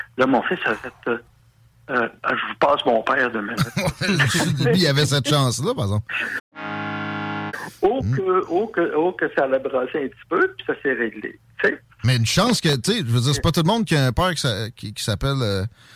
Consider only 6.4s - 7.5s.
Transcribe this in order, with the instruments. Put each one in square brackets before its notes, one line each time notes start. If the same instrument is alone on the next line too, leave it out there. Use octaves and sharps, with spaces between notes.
[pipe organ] G#2 D#3 C#4